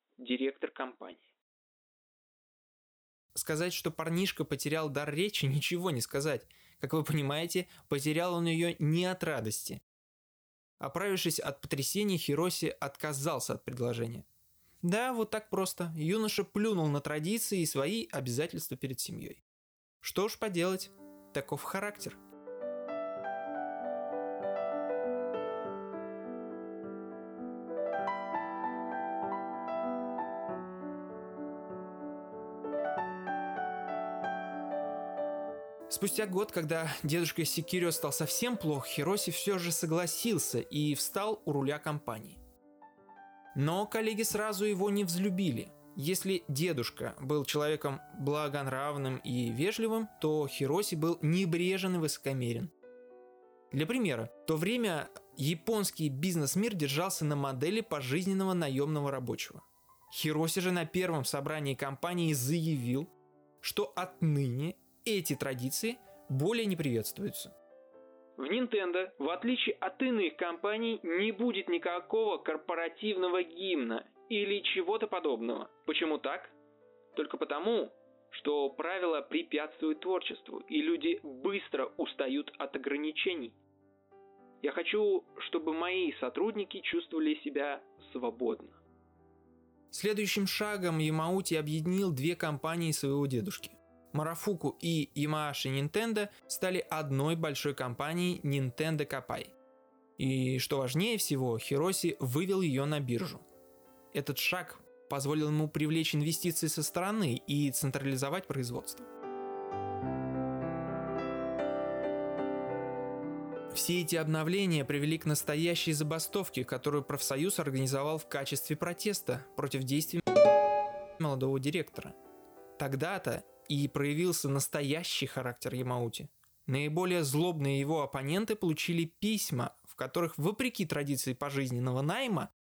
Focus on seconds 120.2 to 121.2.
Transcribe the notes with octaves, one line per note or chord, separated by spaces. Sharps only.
F#4
D5
G#4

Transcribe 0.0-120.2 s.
директор компании. Сказать, что парнишка потерял дар речи, ничего не сказать. Как вы понимаете, потерял он ее не от радости. Оправившись от потрясения, Хироси отказался от предложения. Да, вот так просто. Юноша плюнул на традиции и свои обязательства перед семьей. Что уж поделать, таков характер. Спустя год, когда дедушка Секирио стал совсем плох, Хироси все же согласился и встал у руля компании. Но коллеги сразу его не взлюбили. Если дедушка был человеком благонравным и вежливым, то Хироси был небрежен и высокомерен. Для примера, в то время японский бизнес-мир держался на модели пожизненного наемного рабочего. Хироси же на первом собрании компании заявил, что отныне эти традиции более не приветствуются. В Nintendo, в отличие от иных компаний, не будет никакого корпоративного гимна или чего-то подобного. Почему так? Только потому, что правила препятствуют творчеству, и люди быстро устают от ограничений. Я хочу, чтобы мои сотрудники чувствовали себя свободно. Следующим шагом Ямаути объединил две компании своего дедушки– Марафуку и Yamaha Nintendo стали одной большой компанией Nintendo Kapai. И что важнее всего, Хироси вывел ее на биржу. Этот шаг позволил ему привлечь инвестиции со стороны и централизовать производство. Все эти обновления привели к настоящей забастовке, которую профсоюз организовал в качестве протеста против действий